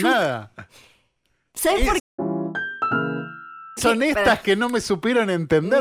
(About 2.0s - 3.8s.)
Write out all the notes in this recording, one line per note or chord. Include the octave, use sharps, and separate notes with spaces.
E3 G3 C#4 F4
G6
E6
C#3 E3 A#3 E4 F6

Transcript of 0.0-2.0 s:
nada. ¿Sabes Eh, por qué?